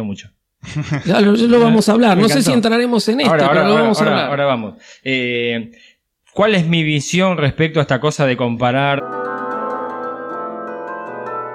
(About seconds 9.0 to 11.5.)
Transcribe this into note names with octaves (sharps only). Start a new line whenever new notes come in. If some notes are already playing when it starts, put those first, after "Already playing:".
Already playing: C3 E3 A3 B3 E4
D4
C4
B3
A2 E3 G#3 C4
B3
C4
C4
A2 F3 A3
B4
C5
B2 G#3 B4
A4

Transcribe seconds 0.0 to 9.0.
mucho. Ya lo, vamos a hablar. Me No sé si entraremos en esto, ahora, ahora, pero lo ahora, vamos a ahora- hablar. ahora vamos. Eh, ¿Cuál es mi visión respecto a esta cosa de comparar